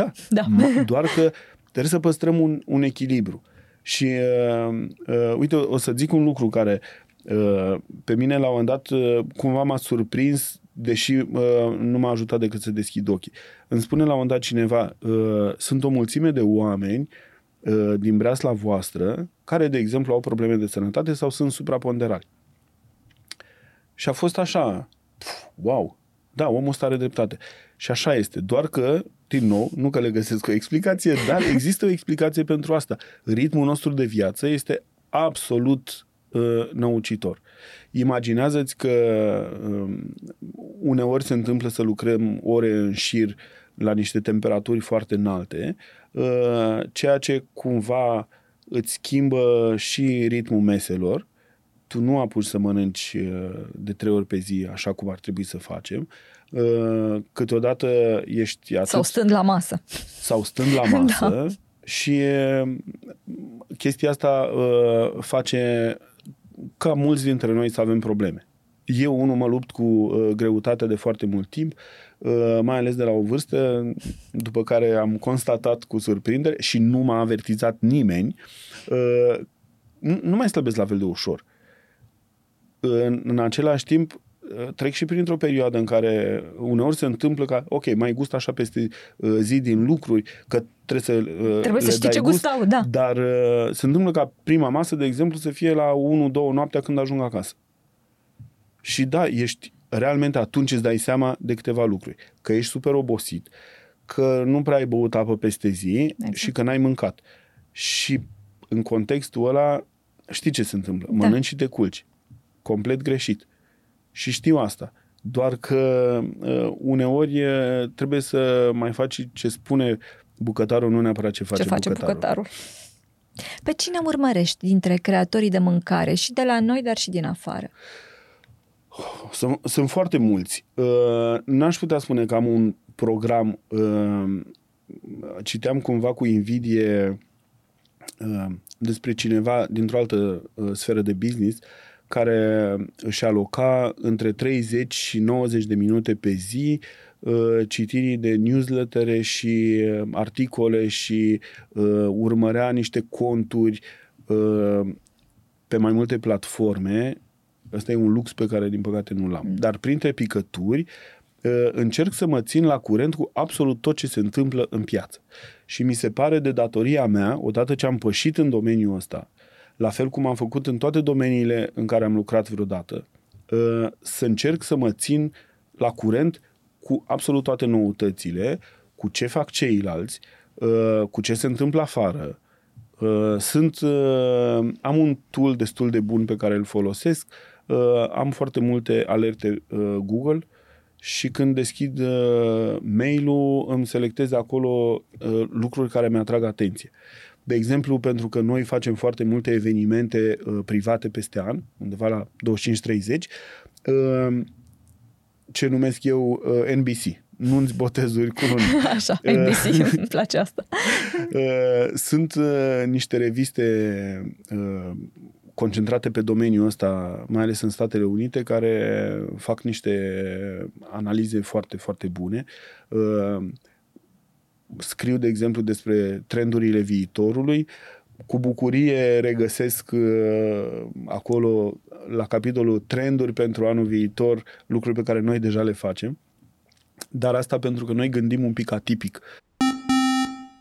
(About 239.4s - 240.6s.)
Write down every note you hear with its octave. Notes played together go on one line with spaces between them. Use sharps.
C4
C4